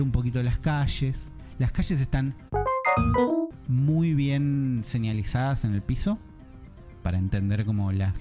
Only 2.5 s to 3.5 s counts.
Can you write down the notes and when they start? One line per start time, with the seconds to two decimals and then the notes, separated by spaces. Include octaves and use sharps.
2.52 G1 G#4 F#5
2.66 C5 C6
2.85 C#5 D5 F#5 A#5 D#6 C7
2.97 A#1 E2 A2 A#3 D#6
3.14 B3 A#4 B4 B5
3.27 D#4 E4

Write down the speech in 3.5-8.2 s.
muy bien señalizadas en el piso. Para entender como las,